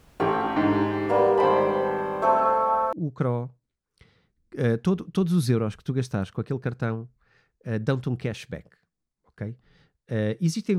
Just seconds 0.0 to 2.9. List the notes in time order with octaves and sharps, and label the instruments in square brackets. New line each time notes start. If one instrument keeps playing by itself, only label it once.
[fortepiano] A1 [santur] G4 G5 A#5
[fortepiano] G#2 D3
[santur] G3 A#3 B3
[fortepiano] G#1 C5 B5 [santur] G5 A5
[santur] A3 C4 A4